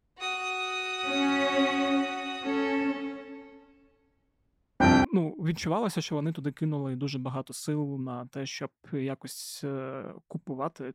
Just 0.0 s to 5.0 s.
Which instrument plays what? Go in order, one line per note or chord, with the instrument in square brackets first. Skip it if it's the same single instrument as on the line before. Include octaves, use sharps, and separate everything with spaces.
[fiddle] F#4 D#6
[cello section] C#4
[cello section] C#4 [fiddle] A4
[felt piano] C2 F2 D7 [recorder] G5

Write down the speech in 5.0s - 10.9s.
ну, відчувалося, що вони туди кинули дуже багато сил на те, щоб якось е, купувати